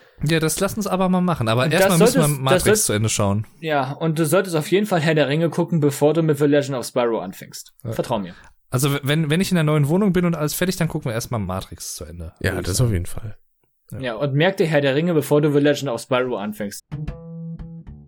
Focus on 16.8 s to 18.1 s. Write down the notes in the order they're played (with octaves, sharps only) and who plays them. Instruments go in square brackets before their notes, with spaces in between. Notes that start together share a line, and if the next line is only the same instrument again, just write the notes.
[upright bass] D3 D#3
E3
E3
D2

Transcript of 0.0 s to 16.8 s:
Ja, das lass uns aber mal machen. Aber erstmal müssen wir solltest- Matrix sollst- zu Ende schauen. Ja, und du solltest auf jeden Fall Herr der Ringe gucken, bevor du mit The Legend of Spyro anfängst. Vertrau mir. Also wenn, wenn ich in der neuen Wohnung bin und alles fertig, dann gucken wir erstmal Matrix zu Ende. Ja, das sagen. auf jeden Fall. Ja. und merk dir Herr der Ringe, bevor du The Legend of Spyro anfängst.